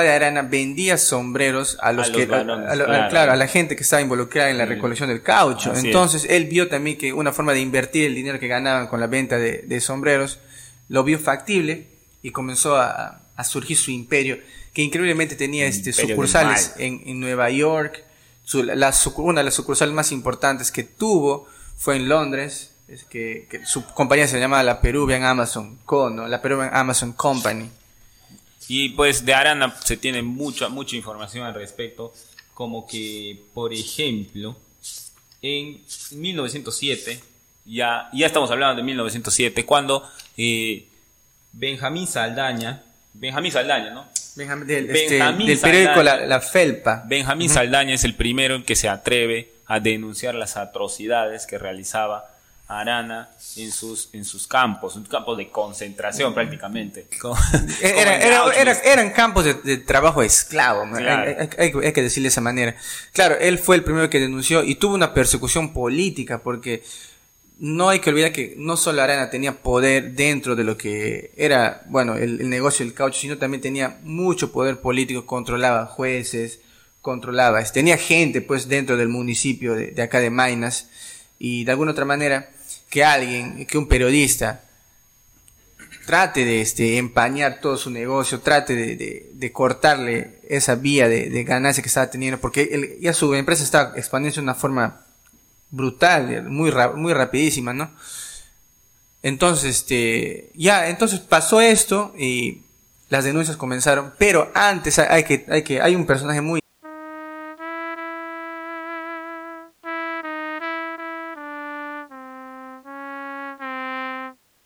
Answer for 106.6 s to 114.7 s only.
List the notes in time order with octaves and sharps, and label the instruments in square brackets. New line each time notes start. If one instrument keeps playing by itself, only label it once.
[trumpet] D#4
E4
E4
E4
D#4
E4
E4
D4
C4
C#4
C4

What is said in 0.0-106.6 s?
de Arana vendía sombreros a los A los que, a- varones, a a- claro. claro, a la gente que estaba involucrada en la recolección del caucho. Así es. Entonces, él vio también que una forma de invertir el dinero que ganaban con la venta de, de sombreros, lo vio factible y comenzó a, a surgir su imperio, que increíblemente tenía este, sucursales en, en Nueva York. Su- la, sucu- una de las sucursales más importantes que tuvo fue en Londres, es que, que su compañía se llamaba la Peruvian Amazon Co, ¿no? la Peruvian Amazon Company. Y pues de Arana se tiene mucha, mucha información al respecto, como que, por ejemplo, en 1907, ya, ya estamos hablando de 1907, cuando eh, Benjamín Saldaña, Benjamín Saldaña, ¿no? Benjamín- del, este, Benjamín del periódico la, Saldaña. La Felpa. Benjamín Saldaña es el primero en que se atreve a denunciar las atrocidades que realizaba Arana en sus, en sus campos, en campos de concentración prácticamente. Era- era- era- eran campos de, de trabajo esclavo. Claro. hay- hay que decirle de esa manera. Claro, él fue el primero que denunció y tuvo una persecución política porque no hay que olvidar que no solo Arana tenía poder dentro de lo que era, bueno, el, negocio del caucho, sino también tenía mucho poder político, controlaba jueces, controlaba, tenía gente pues dentro del municipio de, acá de Mainas. Y de alguna otra manera que alguien, que un periodista trate de este, empañar todo su negocio, trate de, de- de cortarle esa vía de, de ganancia que estaba teniendo, porque él- ya su empresa estaba expandiéndose de una forma brutal, muy, ra- muy rapidísima, ¿no? Entonces, este, ya, entonces pasó esto y las denuncias comenzaron, pero antes hay que, hay que, hay un personaje muy